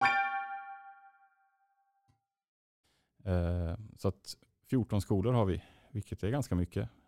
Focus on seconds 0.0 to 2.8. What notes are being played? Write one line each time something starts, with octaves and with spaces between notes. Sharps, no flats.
G5 C#6 F6 G6 A6 D7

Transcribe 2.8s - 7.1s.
Eh, så att 14 skolor har vi, vilket är ganska mycket.